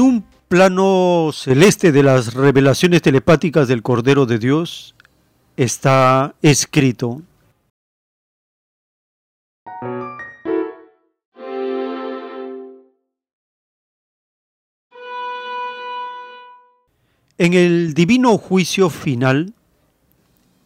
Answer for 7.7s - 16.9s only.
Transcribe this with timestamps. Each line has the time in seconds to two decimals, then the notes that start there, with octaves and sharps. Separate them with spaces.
9.66 F#5 A#5
9.82 B2 C#5
10.01 D6
10.19 A#6
10.45 E4 F#4 A4 A#4
11.38 C4 F4 G4 A4
14.95 B4 B5